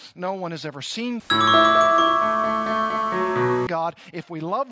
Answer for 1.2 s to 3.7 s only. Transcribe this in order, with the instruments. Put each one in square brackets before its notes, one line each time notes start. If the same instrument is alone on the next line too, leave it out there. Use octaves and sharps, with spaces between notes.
[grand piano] A2 [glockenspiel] E6 G#6
[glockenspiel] D6
C#6
[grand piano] E4
[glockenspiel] D6
[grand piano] E4
[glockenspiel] D6
[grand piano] E4 [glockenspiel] C#6
[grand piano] A3
A3
A3
A3
F#3
B2